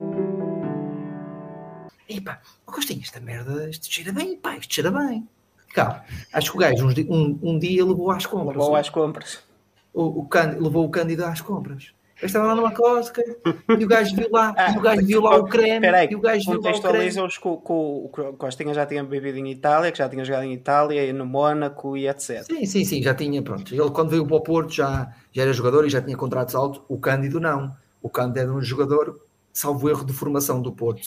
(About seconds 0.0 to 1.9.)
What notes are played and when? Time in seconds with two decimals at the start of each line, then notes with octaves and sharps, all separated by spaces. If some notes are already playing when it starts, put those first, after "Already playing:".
Already playing: E3 G3
0.12 G3
0.17 F#3
0.40 E3
0.63 D3